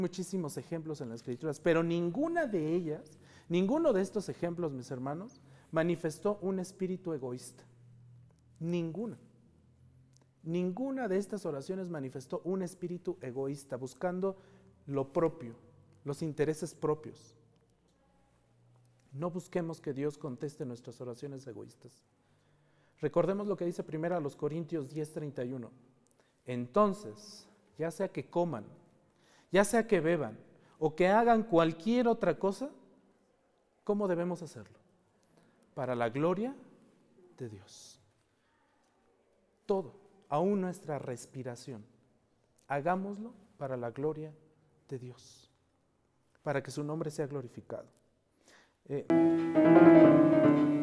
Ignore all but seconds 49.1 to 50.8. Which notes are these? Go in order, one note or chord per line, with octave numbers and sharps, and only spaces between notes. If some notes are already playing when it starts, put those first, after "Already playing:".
Already playing: E3 E4
D#3 D#4
E3 E4
F3 F4
E3 E4
D#3 D#4
D3 D4
D#4
D3 D4